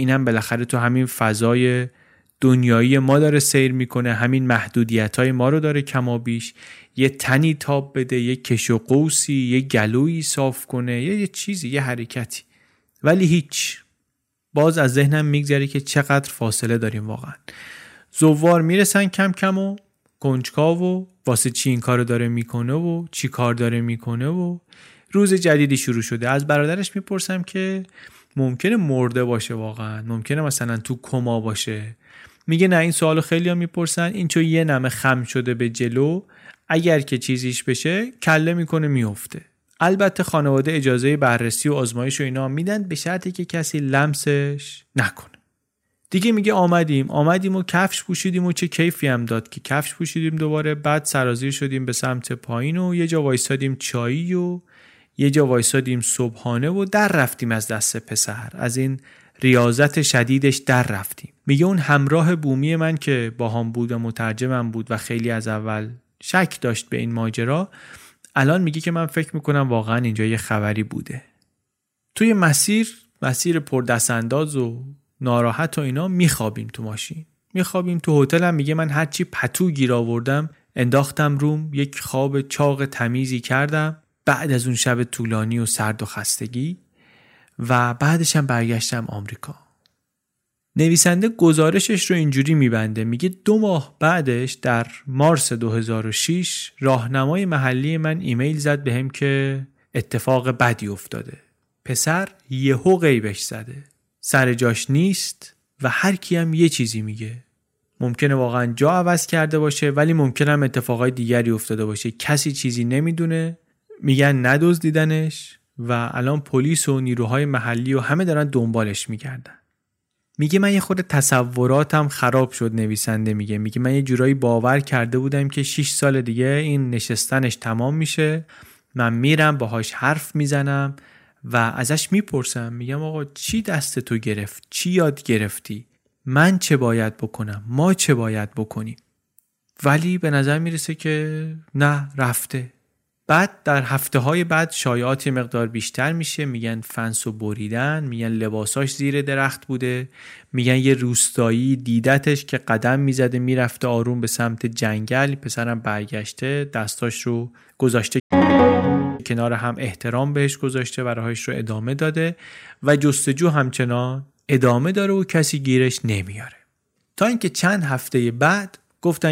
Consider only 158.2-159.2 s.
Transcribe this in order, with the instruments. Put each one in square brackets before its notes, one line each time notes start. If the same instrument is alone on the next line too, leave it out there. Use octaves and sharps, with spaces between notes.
[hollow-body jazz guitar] F#2 C#4
D#4
C#4
F#2 B3
C#3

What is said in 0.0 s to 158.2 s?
اینم بالاخره تو همین فضای دنیایی ما داره سیر می‌کنه همین محدودیت های ما رو داره کما بیش. یه تنی تاب بده یه کش و قوسی یه گلویی صاف کنه یه, یه چیزی یه حرکتی. ولی هیچ. باز از ذهنم میگذره که چقدر فاصله داریم واقعا. زوار می‌رسن کم کم و کنجکاو و واسه چی این کار داره می‌کنه و چی کار داره می‌کنه و روز جدیدی شروع شده. از برادرش می‌پرسم که ممکنه مرده باشه واقعا؟ ممکنه مثلا تو کما باشه؟ میگه نه این سوالو خیلی ها می‌پرسن. این چون یه نمه خم شده به جلو اگر که چیزیش بشه کله می‌کنه میفته البته خانواده اجازه بررسی و آزمایش و اینا میدن به شرطی که کسی لمسش نکنه. دیگه میگه آمدیم. آمدیم و کفش پوشیدیم و چه کیفی هم داد که کفش پوشیدیم دوباره. بعد سرازیر شدیم به سمت پایین و یه جا وایسادیم چایی و یه جا وایسادیم صبحانه و در رفتیم از دست پسر. از این ریاضت شدیدش در رفتیم. میگه اون همراه بومی من که با هم بود و مترجمم بود و خیلی از اول شک داشت به این ماجرا الان میگه که من فکر می‌کنم واقعا اینجا یه خبری بوده. توی مسیر مسیر پردستانداز و ناراحت و اینا میخوابیم تو ماشین. میخوابیم تو هتلم میگه من هرچی پتو گیر آوردم انداختم روم یک خواب چاق تمیزی کردم. بعد از اون شب طولانی و سرد و خستگی و بعدش هم برگشتم آمریکا. نویسنده گزارشش رو اینجوری میبنده. میگه دو ماه بعدش در مارس 2006 راهنمای محلی من ایمیل زد بهم به که اتفاق بدی افتاده. پسر یهو غیبش زده. سر جاش نیست و هر کی هم یه چیزی میگه. ممکنه واقعا جا عوض کرده باشه ولی ممکنه هم اتفاقای دیگری افتاده باشه. کسی چیزی نمی‌دونه میگن ندزدیدنش و الان پلیس و نیروهای محلی و همه دارن دنبالش میگردن. میگه من یه خود تصوراتم خراب شد نویسنده میگه. میگه من یه جورایی باور کرده بودم که 6 سال دیگه این نشستنش تمام میشه. من میرم باهاش حرف می‌زنم. و ازش می‌پرسم میگم آقا چی دست تو گرفت؟ چی یاد گرفتی؟ من چه باید بکنم؟ ما چه باید بکنیم؟ ولی به نظر می‌رسه که نه رفته. بعد در هفته های بعد شایعات مقدار بیشتر میشه. میگن فنس و بریدن میگن لباساش زیر درخت بوده میگن یه روستایی دیدتش که قدم می‌زده می‌رفته آروم به سمت جنگل. پسرم برگشته دستاش رو گذاشته